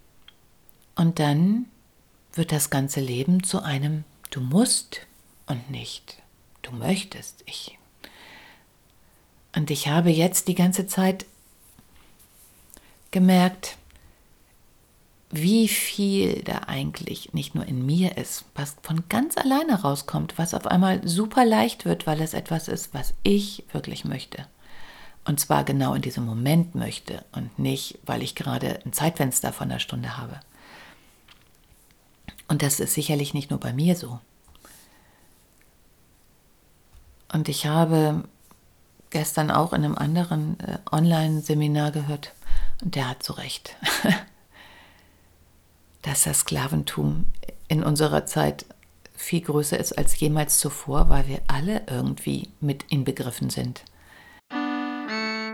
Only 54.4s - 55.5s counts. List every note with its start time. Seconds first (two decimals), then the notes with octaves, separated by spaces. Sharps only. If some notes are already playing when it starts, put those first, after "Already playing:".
54.51 B3 D4
55.08 A3 C#7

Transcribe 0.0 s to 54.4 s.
Und dann wird das ganze Leben zu einem Du musst und nicht Du möchtest. Ich. Und ich habe jetzt die ganze Zeit gemerkt, wie viel da eigentlich nicht nur in mir ist, was von ganz alleine rauskommt, was auf einmal super leicht wird, weil es etwas ist, was ich wirklich möchte. Und zwar genau in diesem Moment möchte und nicht, weil ich gerade ein Zeitfenster von einer Stunde habe. Und das ist sicherlich nicht nur bei mir so. Und ich habe gestern auch in einem anderen äh, Online-Seminar gehört, und der hat so recht, dass das Sklaventum in unserer Zeit viel größer ist als jemals zuvor, weil wir alle irgendwie mit inbegriffen sind.